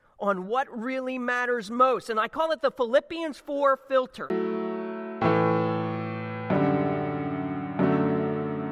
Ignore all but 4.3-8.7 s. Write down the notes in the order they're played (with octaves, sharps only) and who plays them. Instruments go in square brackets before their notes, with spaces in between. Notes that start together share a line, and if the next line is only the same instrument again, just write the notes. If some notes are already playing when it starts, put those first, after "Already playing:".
Already playing: [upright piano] F#3 A3 E4
A2 E3 A3
F#2 D3 G3
F#2 D3 F#3 A3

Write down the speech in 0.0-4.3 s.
on what really matters most. And I call it the Philippians 4 filter.